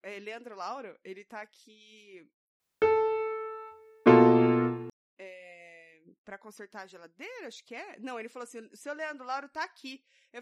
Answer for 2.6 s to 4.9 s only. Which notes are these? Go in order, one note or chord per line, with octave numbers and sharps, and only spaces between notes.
A4
B2 A#3 F4 A4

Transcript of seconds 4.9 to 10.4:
é, para consertar a geladeira, acho que é? Não, ele falou assim, o seu Leandro Lauro tá aqui. Eu